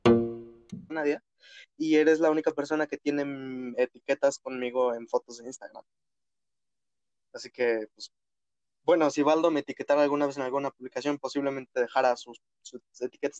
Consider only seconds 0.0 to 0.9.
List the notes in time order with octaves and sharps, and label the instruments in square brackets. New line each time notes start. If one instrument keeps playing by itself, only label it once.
[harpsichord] A#2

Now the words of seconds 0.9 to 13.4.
a Nadia, y eres la única persona que tiene mm, etiquetas conmigo en fotos de Instagram. Así que, pues, bueno, si Valdo me etiquetara alguna vez en alguna publicación, posiblemente dejara sus, sus etiquetas